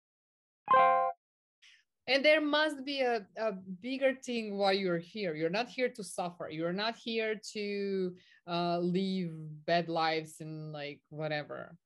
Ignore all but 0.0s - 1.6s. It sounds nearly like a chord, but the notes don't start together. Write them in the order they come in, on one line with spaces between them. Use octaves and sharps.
G#5 C6 C5 G5 F5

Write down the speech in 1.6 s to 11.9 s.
and there must be a, a bigger thing why you're here. You're not here to suffer. You're not here to uh, live bad lives and like whatever.